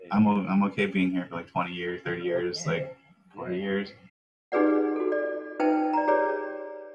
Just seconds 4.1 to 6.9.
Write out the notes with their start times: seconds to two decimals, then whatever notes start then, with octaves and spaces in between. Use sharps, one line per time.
4.52 D#4 G4 G#4 B4 D5 F#5
4.96 F#4 A4
5.12 D5
5.60 D#4 B4 C5 E5 G5 A5
5.93 D5 A#5
6.08 G4 G#4 B4 C#5 D5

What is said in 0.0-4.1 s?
I'm I'm okay being here for like 20 years, 30 years, like 40 years.